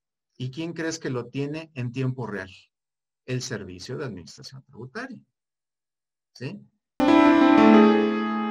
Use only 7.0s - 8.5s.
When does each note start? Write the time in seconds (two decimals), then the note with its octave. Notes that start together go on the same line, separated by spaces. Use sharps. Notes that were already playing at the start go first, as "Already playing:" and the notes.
Already playing: C4 D4
7.08 E4
7.25 D4
7.41 C4
7.58 A3
7.74 G#4